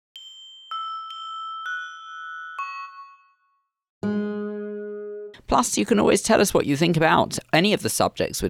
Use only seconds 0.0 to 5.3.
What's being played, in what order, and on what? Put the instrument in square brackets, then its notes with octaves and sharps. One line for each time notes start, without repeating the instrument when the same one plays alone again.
[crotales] G7
E6
G7
F#6
C#6
[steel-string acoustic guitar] G#3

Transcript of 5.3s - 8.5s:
Plus, you can always tell us what you think about any of the subjects we're